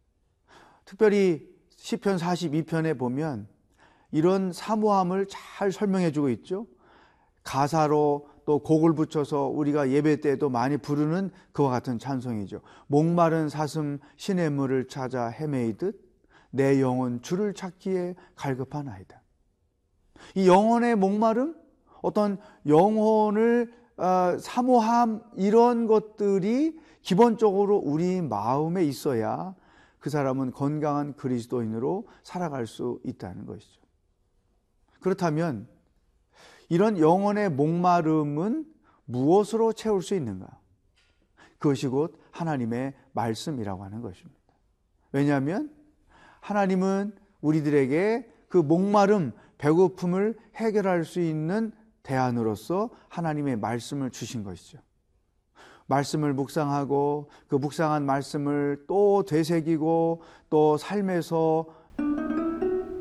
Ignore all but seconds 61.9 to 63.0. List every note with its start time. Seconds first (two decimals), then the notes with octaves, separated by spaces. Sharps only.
61.99 D4
62.18 D#4
62.30 D#4
62.37 E4
62.61 F#4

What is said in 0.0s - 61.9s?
특별히 시편 42편에 보면 이런 사모함을 잘 설명해 주고 있죠. 가사로 또 곡을 붙여서 우리가 예배 때도 많이 부르는 그와 같은 찬송이죠. 목마른 사슴 시냇물을 찾아 헤매이듯 내 영혼 주를 찾기에 갈급하나이다. 이 영혼의 목마름, 어떤 영혼을 어, 사모함 이런 것들이 기본적으로 우리 마음에 있어야 그 사람은 건강한 그리스도인으로 살아갈 수 있다는 것이죠. 그렇다면 이런 영혼의 목마름은 무엇으로 채울 수 있는가? 그것이 곧 하나님의 말씀이라고 하는 것입니다. 왜냐하면 하나님은 우리들에게 그 목마름, 배고픔을 해결할 수 있는 대안으로서 하나님의 말씀을 주신 것이죠. 말씀을 묵상하고 그 묵상한 말씀을 또 되새기고 또 삶에서